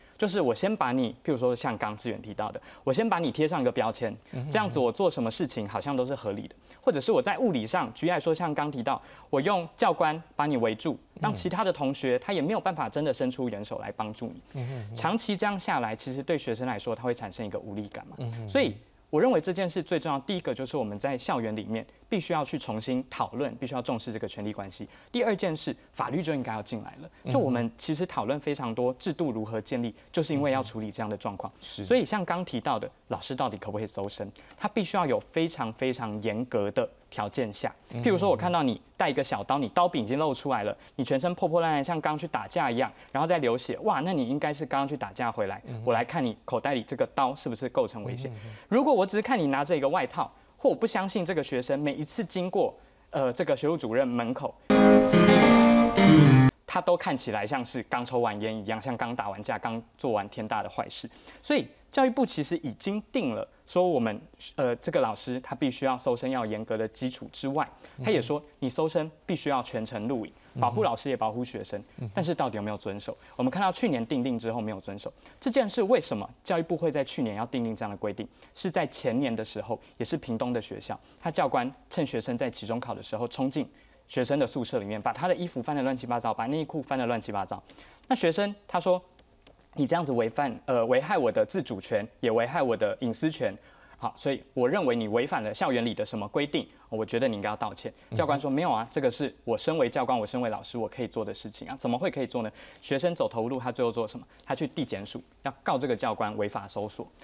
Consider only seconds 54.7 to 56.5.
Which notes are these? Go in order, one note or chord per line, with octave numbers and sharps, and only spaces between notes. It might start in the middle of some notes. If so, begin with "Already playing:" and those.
Already playing: G#3 C4
F3 G#3
G#3 C4
A#3 D4
G3 A#3
D#3
D3
C3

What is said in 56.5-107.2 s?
他都看起来像是刚抽完烟一样，像刚打完架、刚做完天大的坏事。所以教育部其实已经定了，说我们呃这个老师他必须要搜身要严格的基础之外，他也说你搜身必须要全程录影。保护老师也保护学生，但是到底有没有遵守？我们看到去年定定之后没有遵守这件事，为什么教育部会在去年要定定这样的规定？是在前年的时候，也是屏东的学校，他教官趁学生在期中考的时候冲进学生的宿舍里面，把他的衣服翻得乱七八糟，把内裤翻得乱七八糟。那学生他说：“你这样子违反呃危害我的自主权，也危害我的隐私权。”好，所以我认为你违反了校园里的什么规定？我觉得你应该要道歉。教官说没有啊，这个是我身为教官，我身为老师，我可以做的事情啊，怎么会可以做呢？学生走投无路，他最后做什么？他去递检署，要告这个教官违法搜索。